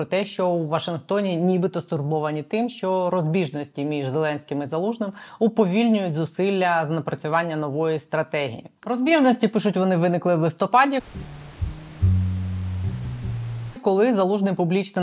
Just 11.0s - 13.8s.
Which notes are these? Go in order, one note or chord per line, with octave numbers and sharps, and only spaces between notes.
D3
D#3
F#2
B1
B2
A#1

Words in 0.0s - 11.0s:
те, що у Вашингтоні нібито стурбовані тим, що розбіжності між Зеленським і Залужним уповільнюють зусилля з напрацювання нової стратегії. Розбіжності пишуть вони виникли в листопаді,